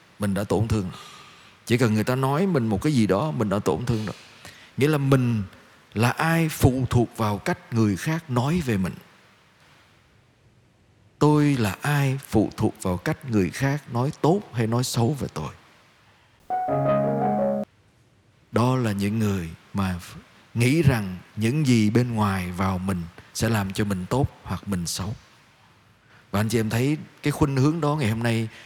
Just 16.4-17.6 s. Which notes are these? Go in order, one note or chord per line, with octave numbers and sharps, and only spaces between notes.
F#5
C#3 D#5
G#3 D#5
A#3 D#5
G#3 F#5
C#5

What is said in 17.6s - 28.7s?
Đó là những người mà nghĩ rằng những gì bên ngoài vào mình sẽ làm cho mình tốt hoặc mình xấu. Và anh chị em thấy cái khuynh hướng đó ngày hôm nay